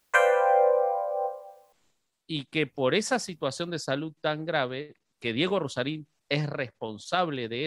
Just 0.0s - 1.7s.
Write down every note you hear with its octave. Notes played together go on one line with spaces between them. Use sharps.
B4 C5 D5 F5 G5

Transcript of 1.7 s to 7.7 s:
y que por esa situación de salud tan grave, que Diego Rusarín es responsable de